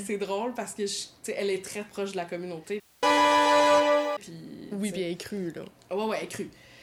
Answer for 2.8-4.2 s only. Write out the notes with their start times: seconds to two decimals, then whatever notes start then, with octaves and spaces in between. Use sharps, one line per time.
3.03 D4 B4 G#5 B5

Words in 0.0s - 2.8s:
C'est drôle parce que, je- elle est très proche de la communauté.